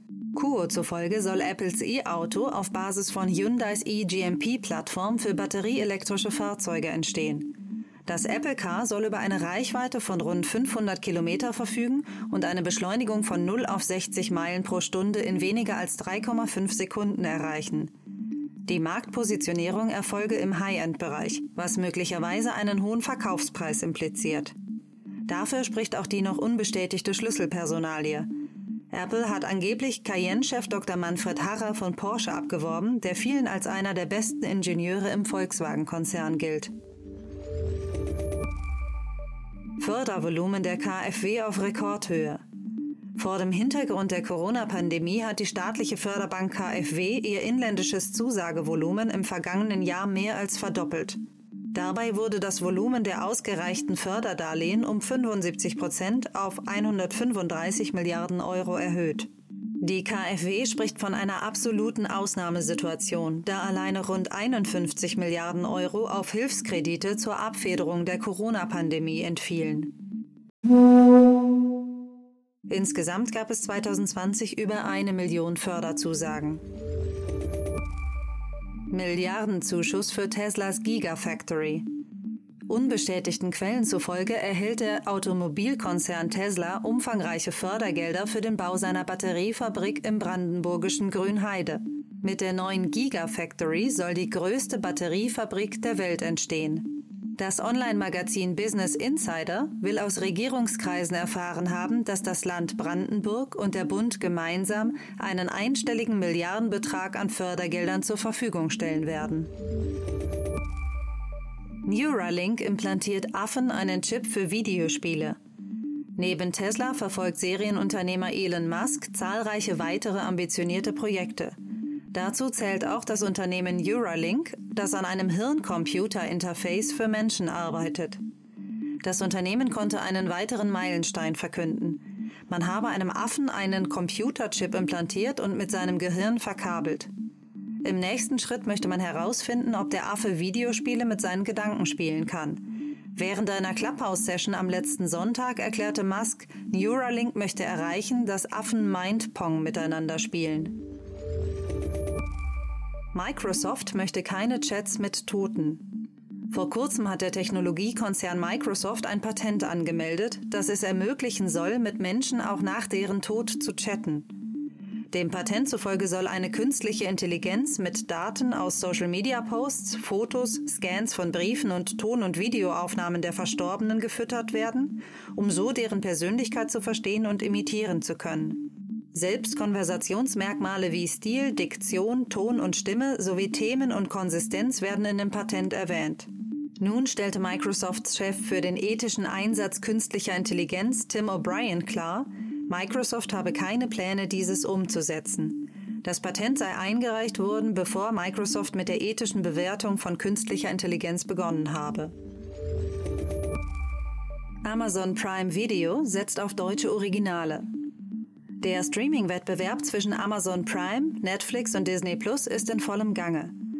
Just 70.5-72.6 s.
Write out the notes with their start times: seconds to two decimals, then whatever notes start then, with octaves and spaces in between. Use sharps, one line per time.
70.64 A3
70.68 B3